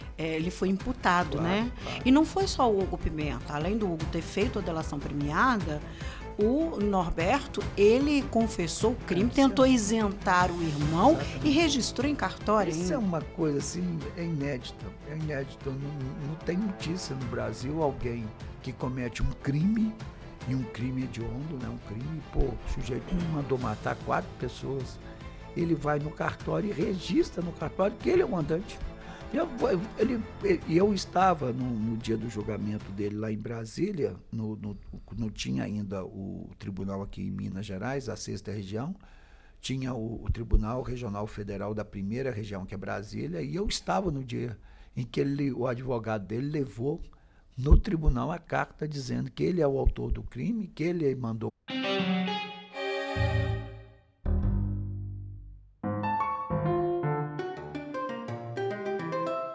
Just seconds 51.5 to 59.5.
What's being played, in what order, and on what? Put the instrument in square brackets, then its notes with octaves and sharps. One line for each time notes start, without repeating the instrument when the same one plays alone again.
[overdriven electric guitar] C4
G4 D5
F#3
G#4
[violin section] C#4 G4 D#5
[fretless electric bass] A1 E2 G#2
[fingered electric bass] D#1
G1
[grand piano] G#2
A5
C#6
G#1
F4
D3
[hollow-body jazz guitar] F#4
D2
D4
C5
A#3
A#2
G4
G#3
G4
E3
C5
E5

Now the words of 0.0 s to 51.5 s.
é, ele foi imputado, claro, né? Claro. E não foi só o Hugo Pimenta. Além do Hugo ter feito a delação premiada, o Norberto, ele confessou o crime, é, tentou isentar o irmão Exatamente. e registrou em cartório. Isso ainda. é uma coisa assim, é inédita. É inédito. Não, não tem notícia no Brasil alguém que comete um crime e um crime hediondo, né? Um crime, pô, o sujeito mandou matar quatro pessoas ele vai no cartório e registra no cartório que ele é o mandante. Eu, ele, eu estava no, no, dia do julgamento dele lá em Brasília, no, no, não tinha ainda o tribunal aqui em Minas Gerais, a sexta região, tinha o, o, Tribunal Regional Federal da primeira região, que é Brasília, e eu estava no dia em que ele, o advogado dele levou no tribunal a carta dizendo que ele é o autor do crime, que ele mandou